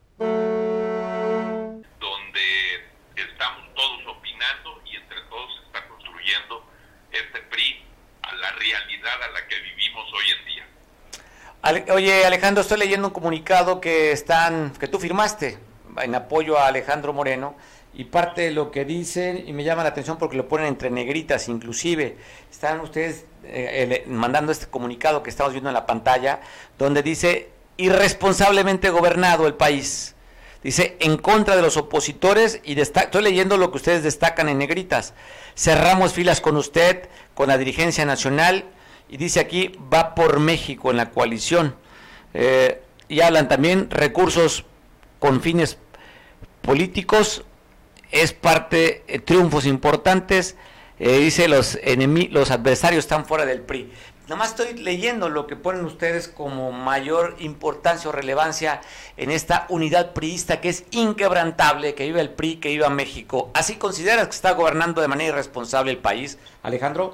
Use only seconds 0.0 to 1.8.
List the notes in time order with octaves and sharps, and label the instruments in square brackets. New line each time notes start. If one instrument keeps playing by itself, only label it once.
[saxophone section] F#3 A3